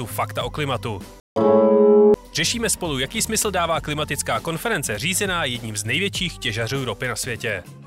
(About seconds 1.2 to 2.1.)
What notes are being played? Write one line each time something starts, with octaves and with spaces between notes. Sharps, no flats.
A2 G#3 E4